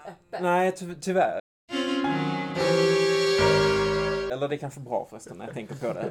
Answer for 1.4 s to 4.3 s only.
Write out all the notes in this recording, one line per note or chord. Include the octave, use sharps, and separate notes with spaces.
C4 C#4 F4
D#3 F#3 G#5
E3 F3 G4 C#5
G#1 A#4